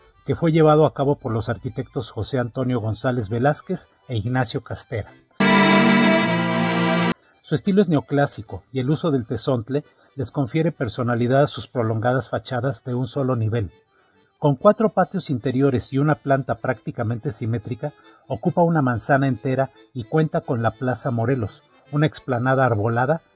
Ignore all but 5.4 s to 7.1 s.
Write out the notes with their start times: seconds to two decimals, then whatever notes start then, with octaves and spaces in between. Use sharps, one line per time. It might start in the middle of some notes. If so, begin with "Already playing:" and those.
Already playing: D3 G3 A#3 E4
6.28 A#2 F3 A#3 E4 G4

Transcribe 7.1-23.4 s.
Su estilo es neoclásico y el uso del tesontle les confiere personalidad a sus prolongadas fachadas de un solo nivel. Con cuatro patios interiores y una planta prácticamente simétrica, ocupa una manzana entera y cuenta con la Plaza Morelos, una explanada arbolada